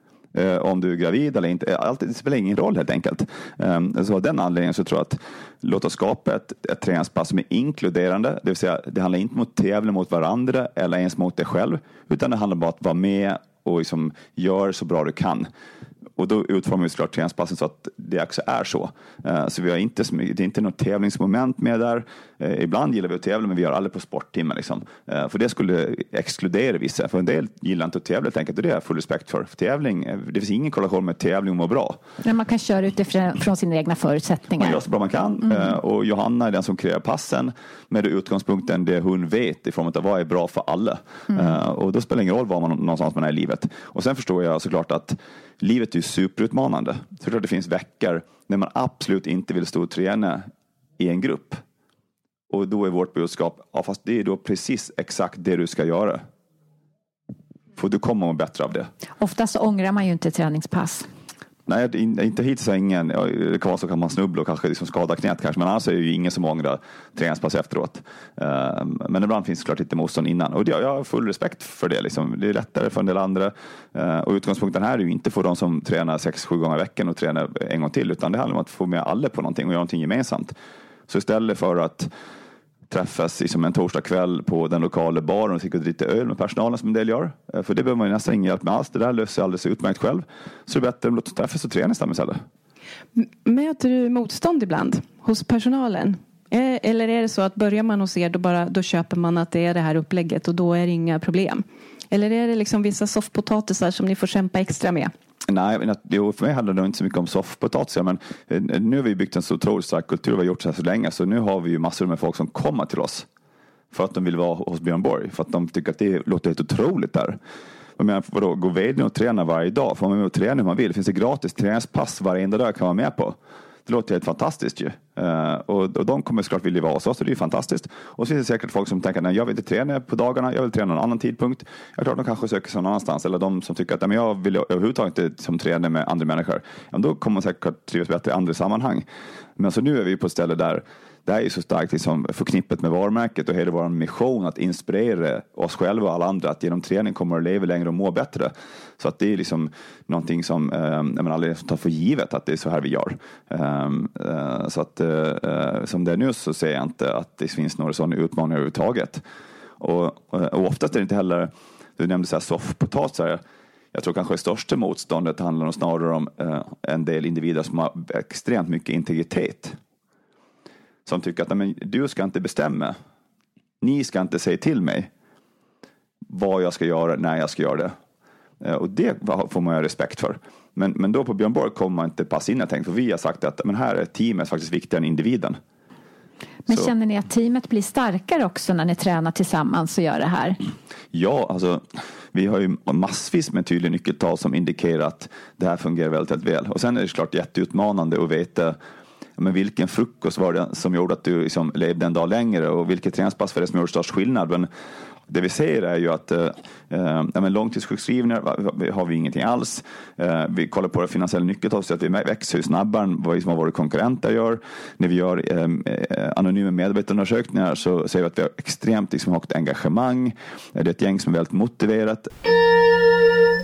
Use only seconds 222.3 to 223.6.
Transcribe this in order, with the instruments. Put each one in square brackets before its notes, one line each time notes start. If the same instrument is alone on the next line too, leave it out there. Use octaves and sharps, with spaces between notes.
[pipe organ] F3 A6 [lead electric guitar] A#4